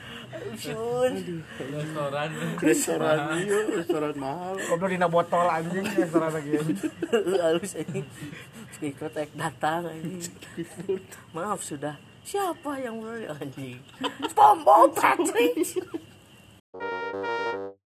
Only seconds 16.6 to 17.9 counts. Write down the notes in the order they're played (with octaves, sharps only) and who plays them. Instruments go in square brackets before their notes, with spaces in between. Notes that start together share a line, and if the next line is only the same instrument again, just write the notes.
[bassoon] F#2
[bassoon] G2 [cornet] A#4
[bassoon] F#2
G2
G2
[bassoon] A#2 [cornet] A#4
[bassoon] G2
A#2
G2